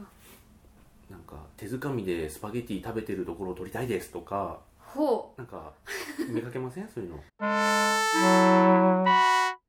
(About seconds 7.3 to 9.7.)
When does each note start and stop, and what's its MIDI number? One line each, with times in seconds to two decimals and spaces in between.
7.42 8.03 56
7.42 8.88 69
8.15 9.16 54
8.15 8.97 64
9.06 9.51 66
9.06 9.50 83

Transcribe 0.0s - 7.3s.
なんか手づかみでスパゲティ食べてるところを撮りたいですとかほなんか見かけません？そういうの。